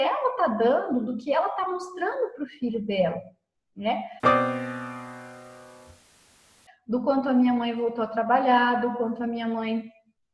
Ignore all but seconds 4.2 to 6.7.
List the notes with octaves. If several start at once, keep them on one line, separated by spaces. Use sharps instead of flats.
B2 C4 C5 D5 D6 D#6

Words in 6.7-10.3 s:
do quanto a minha mãe voltou a trabalhar, do quanto a minha mãe